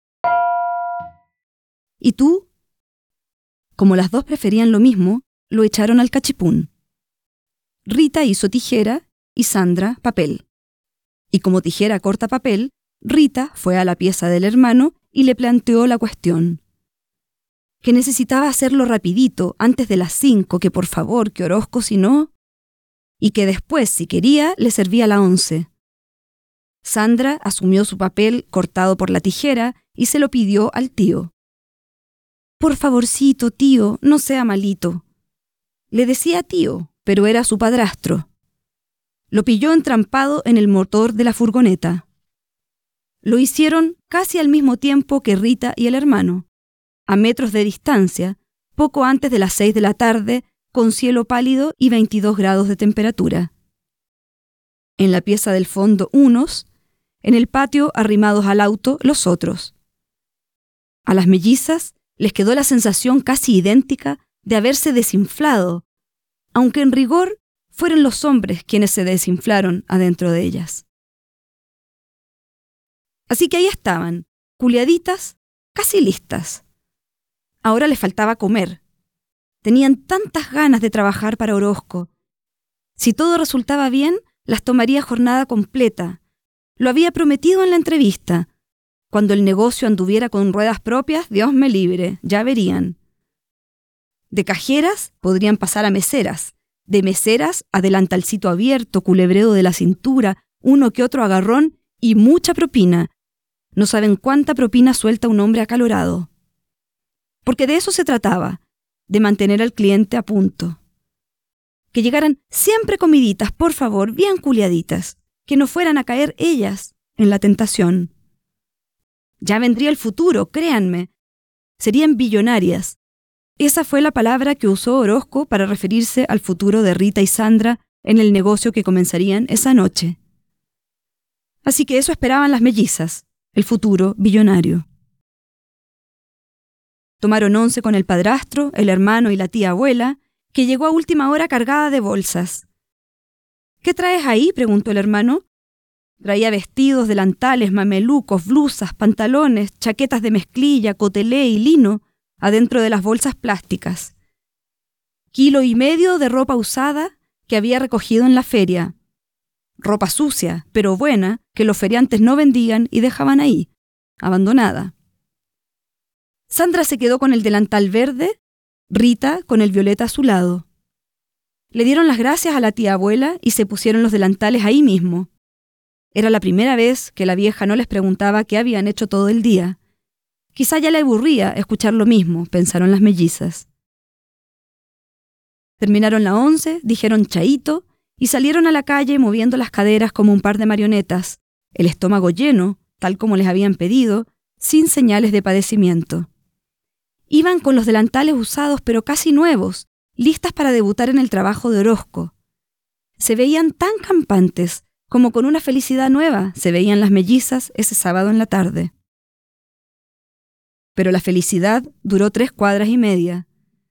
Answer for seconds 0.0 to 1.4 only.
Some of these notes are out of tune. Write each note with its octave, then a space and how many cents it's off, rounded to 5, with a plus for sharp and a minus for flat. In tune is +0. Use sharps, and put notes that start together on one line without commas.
F5 +0 B5 -20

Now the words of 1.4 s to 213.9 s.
¿Y tú? Como las dos preferían lo mismo, lo echaron al cachipún. Rita hizo tijera y Sandra papel. Y como tijera corta papel, Rita fue a la pieza del hermano y le planteó la cuestión que necesitaba hacerlo rapidito, antes de las cinco, que por favor, que Orozco si no, y que después, si quería, le servía la once. Sandra asumió su papel cortado por la tijera y se lo pidió al tío. Por favorcito, tío, no sea malito. Le decía tío, pero era su padrastro. Lo pilló entrampado en el motor de la furgoneta. Lo hicieron casi al mismo tiempo que Rita y el hermano a metros de distancia, poco antes de las seis de la tarde, con cielo pálido y 22 grados de temperatura. En la pieza del fondo unos, en el patio arrimados al auto los otros. A las mellizas les quedó la sensación casi idéntica de haberse desinflado, aunque en rigor fueron los hombres quienes se desinflaron adentro de ellas. Así que ahí estaban, culiaditas, casi listas, Ahora les faltaba comer. Tenían tantas ganas de trabajar para Orozco. Si todo resultaba bien, las tomaría jornada completa. Lo había prometido en la entrevista. Cuando el negocio anduviera con ruedas propias, Dios me libre, ya verían. De cajeras podrían pasar a meseras. De meseras a delantalcito abierto, culebreo de la cintura, uno que otro agarrón y mucha propina. No saben cuánta propina suelta un hombre acalorado porque de eso se trataba, de mantener al cliente a punto. Que llegaran siempre comiditas, por favor, bien culiaditas, que no fueran a caer ellas en la tentación. Ya vendría el futuro, créanme. Serían billonarias. Esa fue la palabra que usó Orozco para referirse al futuro de Rita y Sandra en el negocio que comenzarían esa noche. Así que eso esperaban las mellizas, el futuro billonario. Tomaron once con el padrastro, el hermano y la tía abuela, que llegó a última hora cargada de bolsas. ¿Qué traes ahí? preguntó el hermano. Traía vestidos, delantales, mamelucos, blusas, pantalones, chaquetas de mezclilla, cotelé y lino adentro de las bolsas plásticas. Kilo y medio de ropa usada que había recogido en la feria. Ropa sucia, pero buena, que los feriantes no vendían y dejaban ahí, abandonada. Sandra se quedó con el delantal verde, Rita con el violeta a su lado. Le dieron las gracias a la tía abuela y se pusieron los delantales ahí mismo. Era la primera vez que la vieja no les preguntaba qué habían hecho todo el día. Quizá ya le aburría escuchar lo mismo, pensaron las mellizas. Terminaron la once, dijeron chaito y salieron a la calle moviendo las caderas como un par de marionetas, el estómago lleno, tal como les habían pedido, sin señales de padecimiento. Iban con los delantales usados pero casi nuevos, listas para debutar en el trabajo de Orozco. Se veían tan campantes como con una felicidad nueva se veían las mellizas ese sábado en la tarde. Pero la felicidad duró tres cuadras y media.